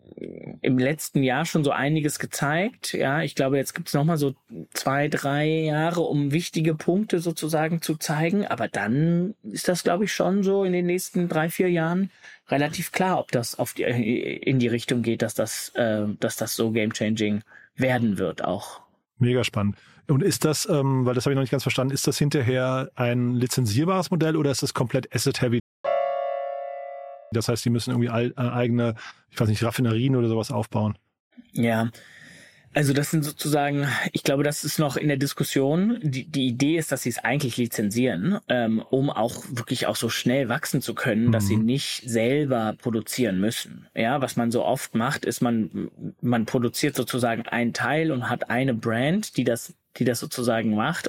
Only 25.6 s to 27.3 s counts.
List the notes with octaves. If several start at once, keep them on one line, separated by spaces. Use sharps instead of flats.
C#5 D5 E5 F5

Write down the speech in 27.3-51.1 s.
Das heißt, die müssen irgendwie all, äh, eigene, ich weiß nicht, Raffinerien oder sowas aufbauen? Ja, also das sind sozusagen, ich glaube, das ist noch in der Diskussion. Die, die Idee ist, dass sie es eigentlich lizenzieren, ähm, um auch wirklich auch so schnell wachsen zu können, mhm. dass sie mhm. nicht selber produzieren müssen. Ja, was man so oft macht, ist man man produziert sozusagen einen Teil und hat eine Brand, die das die das sozusagen macht